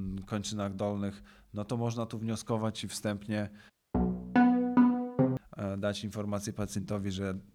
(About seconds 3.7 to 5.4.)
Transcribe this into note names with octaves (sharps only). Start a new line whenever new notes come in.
B1
B3
B3
C3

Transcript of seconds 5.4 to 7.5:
e, dać informację pacjentowi, że